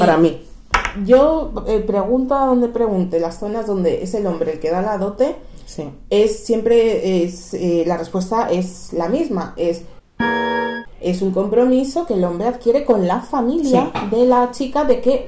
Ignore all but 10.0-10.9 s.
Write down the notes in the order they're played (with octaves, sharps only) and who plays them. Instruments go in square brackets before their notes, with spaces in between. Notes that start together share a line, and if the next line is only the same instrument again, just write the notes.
[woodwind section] E2 [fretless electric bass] A#3 [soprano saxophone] A#4 [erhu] G#6